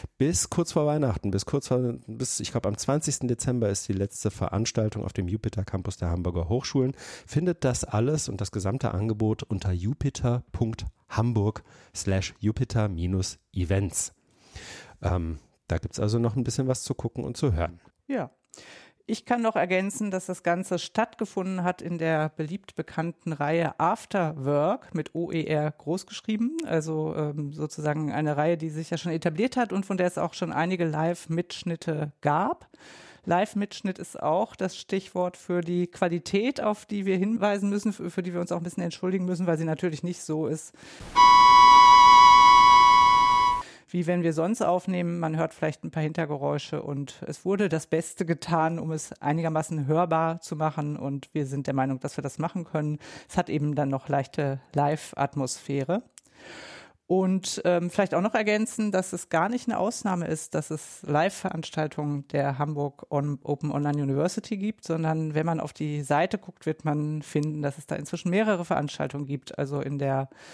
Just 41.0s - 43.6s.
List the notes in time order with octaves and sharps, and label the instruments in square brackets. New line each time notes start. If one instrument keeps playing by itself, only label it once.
[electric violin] B5 C#6